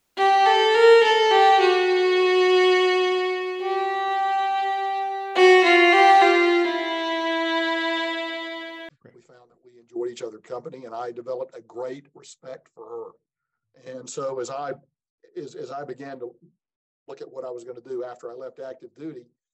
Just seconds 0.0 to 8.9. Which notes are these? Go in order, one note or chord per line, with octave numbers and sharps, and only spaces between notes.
G4
A4
A#4
A4
G4
F#4
G4
F#4
F4
G4
F4
E4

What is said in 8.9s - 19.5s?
Great. We found that we enjoyed each other company, and I developed a great respect for her. And so as I as, as I began to look at what I was going to do after I left active duty,